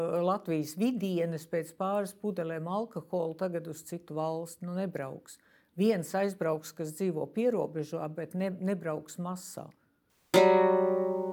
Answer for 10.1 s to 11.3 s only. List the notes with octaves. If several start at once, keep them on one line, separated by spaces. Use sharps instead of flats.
F#3 G3 F#4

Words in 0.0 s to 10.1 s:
Latvijas vidienes pēc pāris pudelēm alkohola tagad uz citu valsti. Nu, nebrauks. Viens aizbrauks, kas dzīvo pierobežā, bet ne, nebrauks masā.